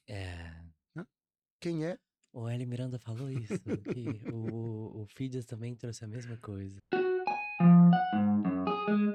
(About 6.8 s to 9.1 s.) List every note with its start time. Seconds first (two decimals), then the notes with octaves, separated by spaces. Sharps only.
6.93 F#4
7.27 G#5
7.60 F3
7.93 F#5
8.13 G#2
8.45 F#2
8.67 G#4
8.88 G#3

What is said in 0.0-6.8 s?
É. Quem é? O Eli Miranda falou isso. que o, o Fidias também trouxe a mesma coisa.